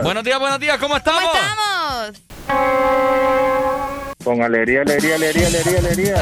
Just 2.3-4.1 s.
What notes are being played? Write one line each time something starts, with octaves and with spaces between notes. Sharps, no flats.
C4 C#4